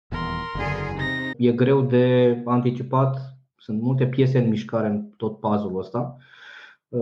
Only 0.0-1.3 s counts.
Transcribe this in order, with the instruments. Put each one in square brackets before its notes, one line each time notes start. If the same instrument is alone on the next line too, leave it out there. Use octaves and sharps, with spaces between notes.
[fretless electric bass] D#1 E2 [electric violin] A#4 C6
[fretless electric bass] F#1 [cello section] E2 D3 G#4
[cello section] C3 [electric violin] D#4 A#6